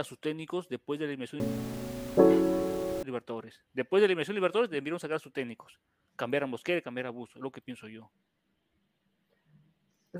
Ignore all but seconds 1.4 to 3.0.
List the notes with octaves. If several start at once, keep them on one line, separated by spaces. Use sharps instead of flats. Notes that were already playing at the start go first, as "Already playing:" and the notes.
Already playing: B2 A3 C#4
F#3 C#4 E4 A4 C#5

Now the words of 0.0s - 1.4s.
sus técnicos después de la eliminación